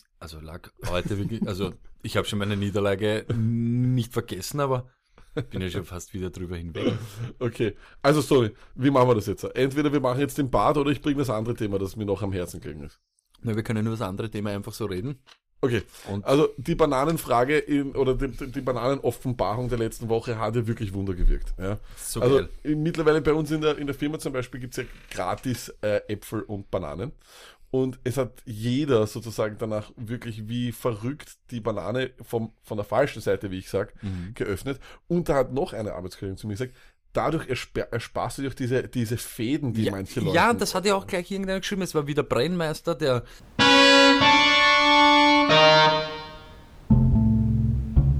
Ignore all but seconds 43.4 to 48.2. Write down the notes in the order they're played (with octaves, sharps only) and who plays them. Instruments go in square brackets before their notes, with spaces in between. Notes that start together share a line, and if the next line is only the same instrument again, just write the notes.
[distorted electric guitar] C#4 [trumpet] B4
[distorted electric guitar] D4 [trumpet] C#6
[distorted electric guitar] A#4 D#5
[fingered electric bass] F1 C#2 C3 A3
C2 A2 A3
C2 C#3